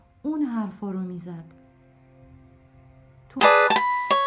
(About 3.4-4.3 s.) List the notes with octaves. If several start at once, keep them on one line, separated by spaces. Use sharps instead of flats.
G#4 B4 D5 A5
A5
B5
C#5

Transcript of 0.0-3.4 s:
اون حرفا رو می‌زد. تو